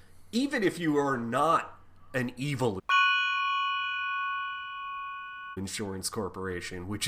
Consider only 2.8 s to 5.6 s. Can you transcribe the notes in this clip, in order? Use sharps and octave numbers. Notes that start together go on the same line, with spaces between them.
C#6 F#6 D#7 F#7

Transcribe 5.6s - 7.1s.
insurance corporation which